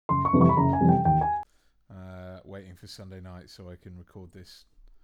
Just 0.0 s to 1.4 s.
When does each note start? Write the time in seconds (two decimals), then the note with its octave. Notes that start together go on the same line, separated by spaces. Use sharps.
0.09 F#1 C6
0.25 C#6
0.33 F2 C3 E3 G3
0.41 C#6
0.49 B5
0.57 F#1 A#5
0.73 G#5
0.81 F2 C3 E3 G3
0.89 G5
1.05 D#2 G5
1.21 G#5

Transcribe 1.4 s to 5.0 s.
uh, waiting for Sunday night so I can record this